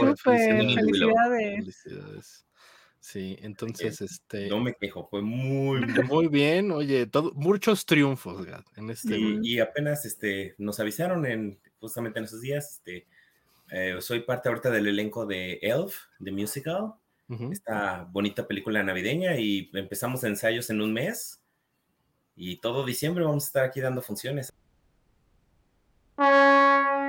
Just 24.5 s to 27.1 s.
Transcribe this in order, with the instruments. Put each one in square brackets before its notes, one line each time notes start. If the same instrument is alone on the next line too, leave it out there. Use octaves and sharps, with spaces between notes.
[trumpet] C#4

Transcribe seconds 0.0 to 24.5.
Súper, felicidades. felicidades. Felicidades. Sí, entonces, este, No me quejo, fue muy, muy muy bien. Oye, todo, muchos triunfos, Gat, en este. Y, y apenas este, nos avisaron en justamente en esos días. Este, eh, soy parte ahorita del elenco de Elf, de Musical, Ujú. esta bonita película navideña. Y empezamos ensayos en un mes. Y todo diciembre vamos a estar aquí dando funciones.